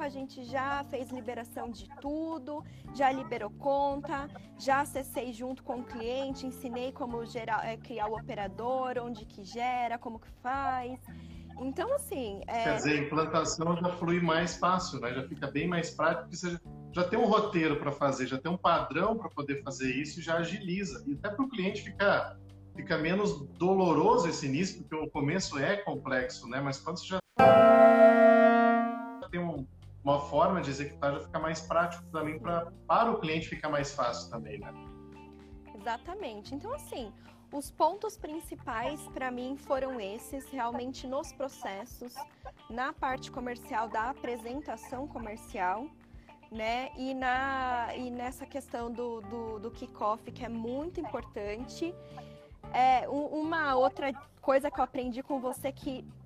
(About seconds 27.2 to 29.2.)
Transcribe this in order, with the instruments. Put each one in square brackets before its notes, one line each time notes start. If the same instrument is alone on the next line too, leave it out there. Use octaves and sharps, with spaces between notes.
[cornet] A#3 [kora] C4 [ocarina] E5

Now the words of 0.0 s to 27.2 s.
a gente já fez liberação de tudo, já liberou conta, já acessei junto com o cliente, ensinei como gerar, é, criar o operador, onde que gera, como que faz. Então, assim. É... Quer dizer, a implantação já flui mais fácil, né? Já fica bem mais prático, porque você já tem um roteiro para fazer, já tem um padrão para poder fazer isso e já agiliza. E até para o cliente ficar fica menos doloroso esse início, porque o começo é complexo, né? Mas quando você já